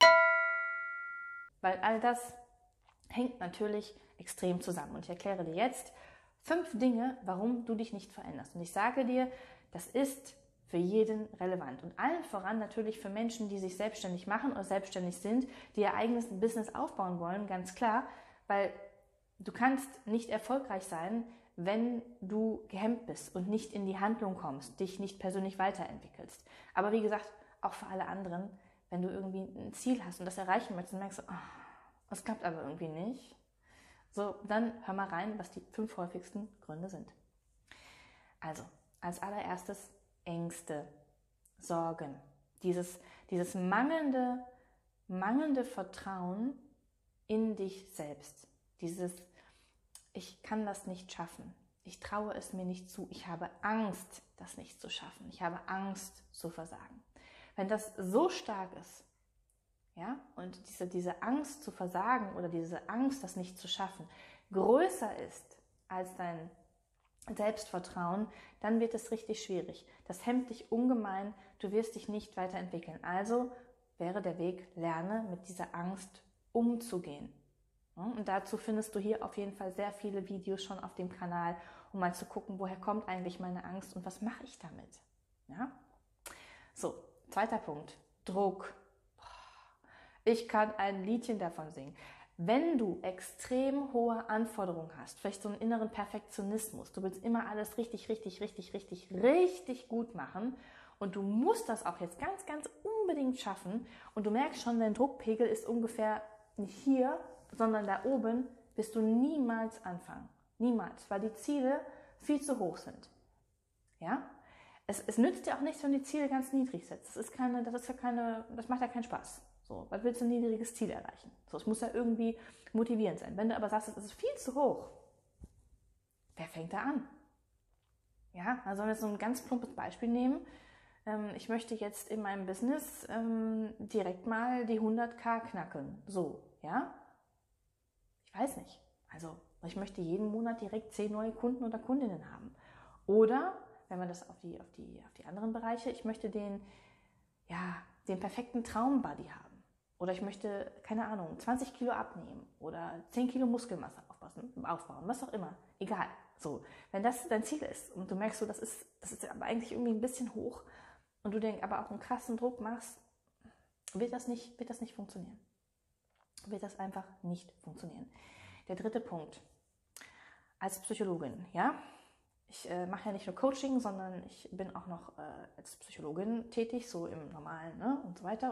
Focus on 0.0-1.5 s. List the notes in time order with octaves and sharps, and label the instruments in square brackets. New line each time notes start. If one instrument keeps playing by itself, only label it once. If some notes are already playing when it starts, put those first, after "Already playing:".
[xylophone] E5 B5 [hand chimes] F6 B6 C#7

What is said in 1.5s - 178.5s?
Weil all das hängt natürlich extrem zusammen. Und ich erkläre dir jetzt fünf Dinge, warum du dich nicht veränderst. Und ich sage dir, das ist für jeden relevant. Und allen voran natürlich für Menschen, die sich selbstständig machen oder selbstständig sind, die ihr eigenes Business aufbauen wollen, ganz klar, weil Du kannst nicht erfolgreich sein, wenn du gehemmt bist und nicht in die Handlung kommst, dich nicht persönlich weiterentwickelst. Aber wie gesagt, auch für alle anderen, wenn du irgendwie ein Ziel hast und das erreichen möchtest und merkst, oh, es klappt aber irgendwie nicht, so, dann hör mal rein, was die fünf häufigsten Gründe sind. Also, als allererstes Ängste, Sorgen, dieses, dieses mangelnde, mangelnde Vertrauen in dich selbst. Dieses, ich kann das nicht schaffen. Ich traue es mir nicht zu. Ich habe Angst, das nicht zu schaffen. Ich habe Angst zu versagen. Wenn das so stark ist, ja, und diese, diese Angst zu versagen oder diese Angst, das nicht zu schaffen, größer ist als dein Selbstvertrauen, dann wird es richtig schwierig. Das hemmt dich ungemein, du wirst dich nicht weiterentwickeln. Also wäre der Weg, lerne mit dieser Angst umzugehen. Und dazu findest du hier auf jeden Fall sehr viele Videos schon auf dem Kanal, um mal zu gucken, woher kommt eigentlich meine Angst und was mache ich damit. Ja? So, zweiter Punkt, Druck. Ich kann ein Liedchen davon singen. Wenn du extrem hohe Anforderungen hast, vielleicht so einen inneren Perfektionismus, du willst immer alles richtig, richtig, richtig, richtig, richtig gut machen und du musst das auch jetzt ganz, ganz unbedingt schaffen und du merkst schon, dein Druckpegel ist ungefähr hier, sondern da oben wirst du niemals anfangen. Niemals, weil die Ziele viel zu hoch sind. Ja? Es, es nützt dir auch nichts, wenn du die Ziele ganz niedrig setzt. Das ist keine, das ist ja keine, das macht ja keinen Spaß. So, was willst du ein niedriges Ziel erreichen? So, es muss ja irgendwie motivierend sein. Wenn du aber sagst, es ist viel zu hoch, wer fängt da an? Ja, also wenn wir so ein ganz plumpes Beispiel nehmen, ähm, ich möchte jetzt in meinem Business ähm, direkt mal die 100k knacken. So, ja? Ich weiß nicht. Also ich möchte jeden Monat direkt zehn neue Kunden oder Kundinnen haben. Oder, wenn man das auf die, auf die, auf die anderen Bereiche, ich möchte den, ja, den perfekten Traumbody haben. Oder ich möchte, keine Ahnung, 20 Kilo abnehmen oder 10 Kilo Muskelmasse aufbauen, was auch immer. Egal. So, wenn das dein Ziel ist und du merkst so, das ist, das ist aber eigentlich irgendwie ein bisschen hoch und du denkst aber auch einen krassen Druck machst, wird das nicht, wird das nicht funktionieren wird das einfach nicht funktionieren. Der dritte Punkt. Als Psychologin, ja, ich äh, mache ja nicht nur Coaching, sondern ich bin auch noch äh, als Psychologin tätig, so im Normalen ne, und so weiter.